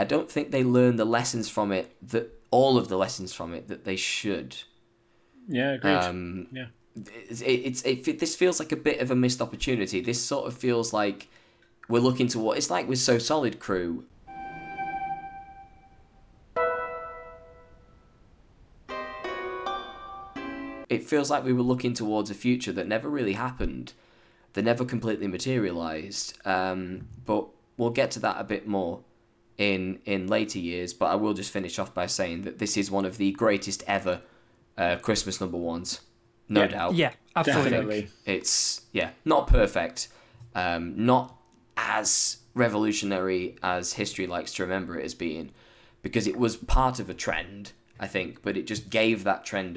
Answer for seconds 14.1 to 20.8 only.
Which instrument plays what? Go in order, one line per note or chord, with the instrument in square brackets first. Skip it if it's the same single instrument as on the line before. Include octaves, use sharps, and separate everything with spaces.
[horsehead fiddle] G5
[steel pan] B4 E5
[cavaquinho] G4 C5 D#5
[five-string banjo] F#4 [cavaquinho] B4 C#5
[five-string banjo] G5 [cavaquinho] D6
[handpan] C#4 [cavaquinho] E4 G4 C5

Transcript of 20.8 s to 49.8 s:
It feels like we were looking towards a future that never really happened, that never completely materialized. Um, but we'll get to that a bit more in in later years. But I will just finish off by saying that this is one of the greatest ever uh, Christmas number ones, no Yeah. doubt. Yeah, absolutely. Definitely. It's yeah, not perfect, um, not as revolutionary as history likes to remember it as being, because it was part of a trend, I think, but it just gave that trend